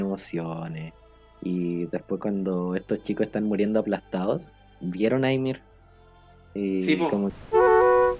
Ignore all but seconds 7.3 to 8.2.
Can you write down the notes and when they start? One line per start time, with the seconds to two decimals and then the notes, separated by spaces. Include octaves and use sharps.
7.53 F#4 A4
7.61 B4
7.67 A4
7.81 B4